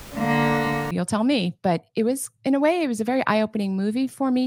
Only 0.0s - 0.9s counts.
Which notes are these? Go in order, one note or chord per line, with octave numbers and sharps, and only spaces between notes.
D3 A#3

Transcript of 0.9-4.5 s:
You'll tell me. But it was, in a way, it was a very eye opening movie for me